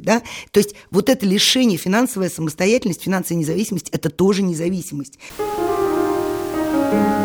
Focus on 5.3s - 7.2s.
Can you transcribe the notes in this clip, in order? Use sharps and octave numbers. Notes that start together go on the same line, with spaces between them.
G#4
F4
G4
D#4
F4
D#4
C#4
G#3